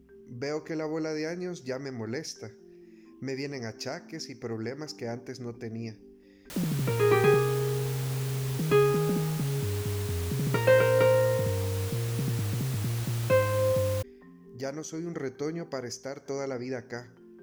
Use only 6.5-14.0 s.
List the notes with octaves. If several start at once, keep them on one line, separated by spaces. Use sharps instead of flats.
F3
D#3
C#3
C3
A#2 A#4
G#4
G4
C#3 G#4
C3
D#3
C#3 G#4
D#3
F3
D#3
C#3
G2
G2
F2
C3
C#3
C3
A#2 A#4
C5
A#4
A#4
G#2
G2
A#2
C3
A#2
G#2
A#2
C3
G#2
A#2
A#2
G#2 C5
G2